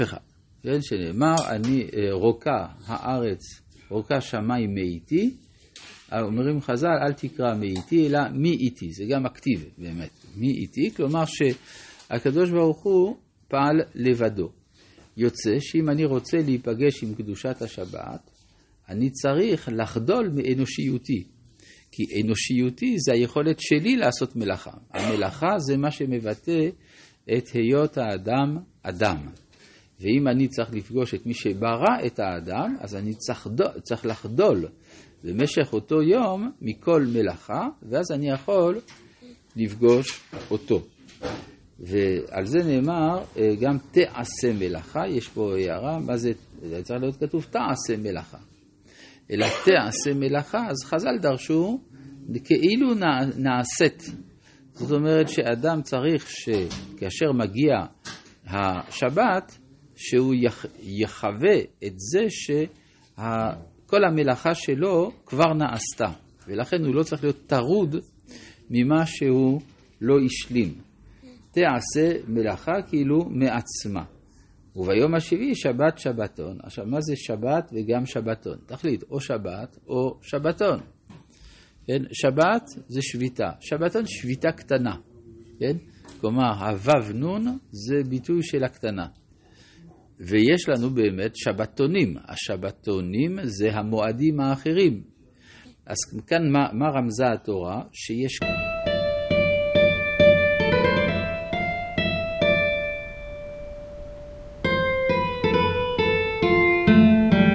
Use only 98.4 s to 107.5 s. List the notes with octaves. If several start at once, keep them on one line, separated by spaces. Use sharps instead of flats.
E5
D5
D5
D5
D5
A4
B4
C5
D5
E5
F5
E5
D5
C5
B4
A4
B4
A4
F4
A3
G3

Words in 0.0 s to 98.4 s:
אחד. כן, שנאמר, אני אה, רוקה הארץ, רוקה שמיים מאיתי, אומרים חז"ל, אל תקרא מאיתי, אלא מי איתי, זה גם אקטיבי באמת, מי איתי, כלומר שהקדוש ברוך הוא פעל לבדו. יוצא שאם אני רוצה להיפגש עם קדושת השבת, אני צריך לחדול מאנושיותי. כי אנושיותי זה היכולת שלי לעשות מלאכה. המלאכה זה מה שמבטא את היות האדם אדם. ואם אני צריך לפגוש את מי שברא את האדם, אז אני צריך, צריך לחדול במשך אותו יום מכל מלאכה, ואז אני יכול לפגוש אותו. ועל זה נאמר אה, גם תעשה מלאכה, יש פה הערה, מה זה צריך להיות כתוב תעשה מלאכה. אלא תעשה מלאכה, אז חז"ל דרשו כאילו נעשית. זאת אומרת שאדם צריך שכאשר מגיע השבת, שהוא יחווה את זה שכל המלאכה שלו כבר נעשתה, ולכן הוא לא צריך להיות טרוד ממה שהוא לא השלים. תעשה מלאכה כאילו מעצמה. וביום השביעי שבת שבתון. עכשיו, מה זה שבת וגם שבתון? תחליט, או שבת או שבתון. כן? שבת זה שביתה. שבתון שביתה קטנה. כן? כלומר, הוו נון זה ביטוי של הקטנה. ויש לנו באמת שבתונים. השבתונים זה המועדים האחרים. אז כאן מה, מה רמזה התורה? שיש